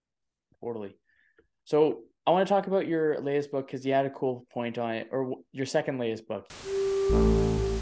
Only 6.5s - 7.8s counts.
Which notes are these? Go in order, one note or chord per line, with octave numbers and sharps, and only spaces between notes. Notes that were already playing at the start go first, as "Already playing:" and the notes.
G4
A1